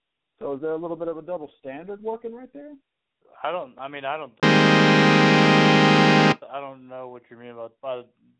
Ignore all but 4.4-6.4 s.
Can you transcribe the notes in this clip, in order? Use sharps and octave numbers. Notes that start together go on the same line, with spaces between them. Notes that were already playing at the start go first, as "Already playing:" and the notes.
D#3 G3 G#3 A#3 C4